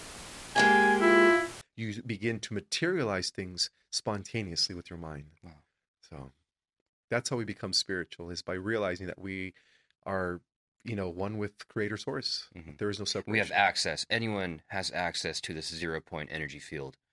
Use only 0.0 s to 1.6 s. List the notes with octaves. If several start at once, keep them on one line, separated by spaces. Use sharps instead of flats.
G#3 A#3 G4 G#5
E4 F4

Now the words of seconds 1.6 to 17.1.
you begin to materialize things spontaneously with your mind. Wow. So that's how we become spiritual is by realizing that we are, you know, one with Creator Source. Mhm. There is no separation. We have access. Anyone has access to this zero point energy field